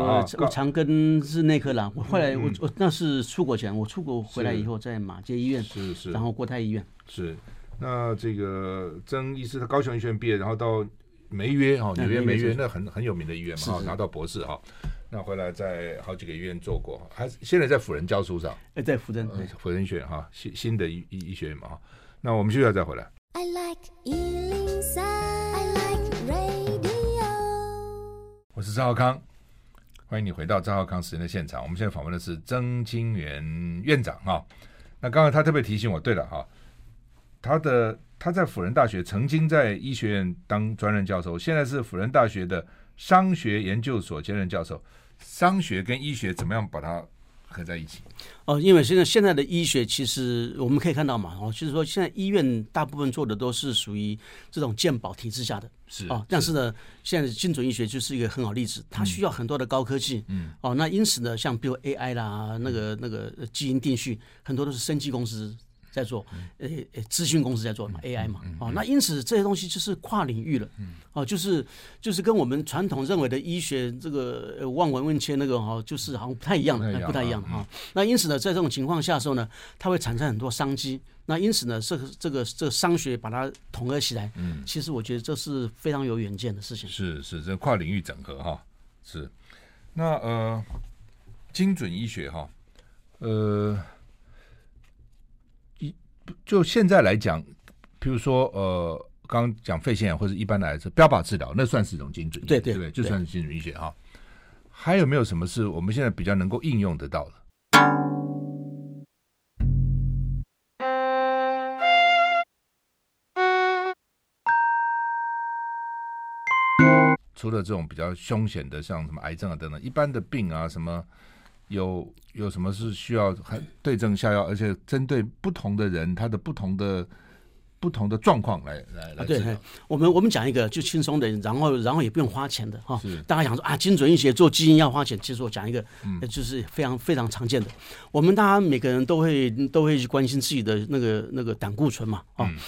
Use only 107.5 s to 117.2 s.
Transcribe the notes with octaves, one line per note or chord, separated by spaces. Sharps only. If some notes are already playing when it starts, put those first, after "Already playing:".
D3 G3 B3 C#4
F#1 C3
C4
F5
F#4
A#5 G6
C6 C7
D#3 C4 E4 F#6 C7 C#7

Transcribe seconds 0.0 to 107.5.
啊，我长庚是内科啦，我后来我我那是出国前，我出国回来以后在马街医院，是是，然后国泰医院是。那这个曾医师他高雄医学院毕业，然后到梅约哈，纽约梅约那很很有名的医院嘛，拿到博士哈。那回来在好几个医院做过，还是现在在辅仁教书上？哎，在辅仁，辅仁学院哈，新新的医医医学院嘛哈。那我们需要再回来。I like 103, I like radio。我是赵浩康，欢迎你回到赵浩康时间的现场。我们现在访问的是曾清源院长哈。那刚刚他特别提醒我，对了哈，他的他在辅仁大学曾经在医学院当专任教授，现在是辅仁大学的。商学研究所兼任教授，商学跟医学怎么样把它合在一起？哦，因为现在现在的医学其实我们可以看到嘛，哦，就是说现在医院大部分做的都是属于这种健保体制下的，是哦，但是呢，现在精准医学就是一个很好例子，它需要很多的高科技，嗯，哦，那因此呢，像比如 AI 啦，那个那个基因定序，很多都是生技公司。在做，呃呃，咨询公司在做嘛，AI 嘛，哦，那因此这些东西就是跨领域了，哦，就是就是跟我们传统认为的医学这个望闻问切那个哈，就是好像不太一样的，不太一样的哈。那因此呢，在这种情况下的时候呢，它会产生很多商机。那因此呢，这个这个这个商学把它统合起来，嗯，其实我觉得这是非常有远见的事情。是是，这跨领域整合哈，是。那呃，精准医学哈，呃。就现在来讲，比如说呃，刚刚讲肺腺癌或者一般的癌症标靶治疗，那算是一种精准医学，对对，对？就算是精准医学哈。还有没有什么是我们现在比较能够应用得到的？